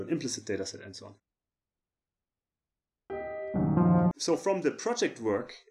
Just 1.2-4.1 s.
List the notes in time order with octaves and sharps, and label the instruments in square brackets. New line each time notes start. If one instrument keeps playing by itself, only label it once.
[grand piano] G4 D#5
D#1 F#2 D#3
[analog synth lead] F3